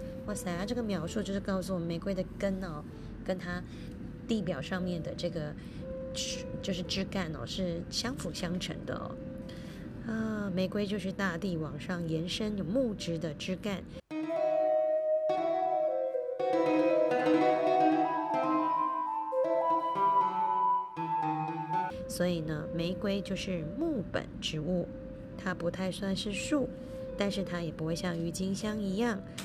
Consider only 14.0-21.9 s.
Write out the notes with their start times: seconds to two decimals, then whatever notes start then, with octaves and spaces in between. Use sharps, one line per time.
14.11 D#4
14.23 E4
14.29 E5
14.36 F#4 D#5
15.29 F#4
15.37 E4 E5
15.54 F#5
15.71 D#5
15.88 C5
16.14 B4
16.39 F#4 C5
16.53 E4 B4
16.66 D#4
16.74 C5
16.79 E4
16.90 D#5
17.08 B3 B4
17.19 C4
17.24 D#4 B4
17.34 E4
17.41 F#4 D#5
17.59 E5
17.67 F#4
17.74 F#5
17.80 D#4
17.91 E4 G5
18.05 B5
18.18 A5
18.31 C4 E5
18.43 D#4 C6
18.59 B5
18.77 C6
18.93 B5
19.06 A5
19.32 C5
19.44 E4 E5
19.61 B5
19.70 E4
19.78 B5
19.95 G3 B5
20.21 F#3 A5
20.47 B5
20.97 E3 A5
21.22 D#3 G5
21.48 E3 A5
21.73 F#3 A5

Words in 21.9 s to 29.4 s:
所以呢，玫瑰就是木本植物。它不太算是树，但是它也不会像郁金香一样。